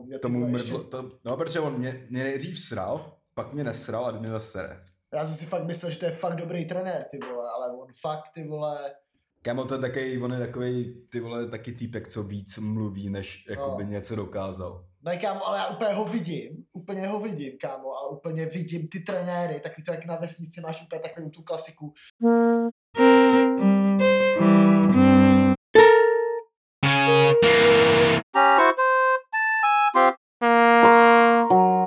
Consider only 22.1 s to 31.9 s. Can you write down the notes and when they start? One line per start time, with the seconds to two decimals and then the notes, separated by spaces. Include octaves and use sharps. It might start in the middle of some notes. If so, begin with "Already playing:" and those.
22.21 A#3
22.97 C4 A#4
23.59 G3
24.00 C5
24.36 E3 G3
24.93 G2 C4
25.75 A4 A#4
26.83 C#3 C#4
27.07 A#4
27.43 E3 A#3
28.35 C#4 G4 A#5
28.58 E4 F#4 C5 C#6
28.78 C5
29.33 A5
29.63 G#5 E6
29.95 C4 F4 G4 C6
30.43 A#3
30.83 A#4 C6 C#6
31.50 F#3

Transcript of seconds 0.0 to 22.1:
Mě, Tomu mrdlo, to, no, protože on mě, mě nejdřív sral, pak mě nesral a mě zase sere. Já jsem si fakt myslel, že to je fakt dobrý trenér, ty vole, ale on fakt, ty vole, Kámo, to je takový, on je takový, ty vole, taky týpek, co víc mluví, než jakoby No. něco dokázal. No kámo, ale já úplně ho vidím, úplně ho vidím, kámo, a úplně vidím ty trenéry, taky to jak na vesnici máš úplně takovou tu klasiku,